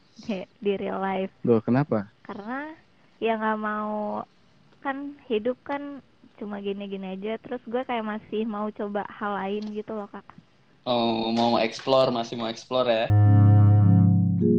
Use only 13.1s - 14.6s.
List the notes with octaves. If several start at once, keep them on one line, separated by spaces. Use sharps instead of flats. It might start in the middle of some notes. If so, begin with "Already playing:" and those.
Already playing: G#2
C3 F3 G#3 C#4
C3 F3 G#3 C#4
G3 A#3 F4 G#4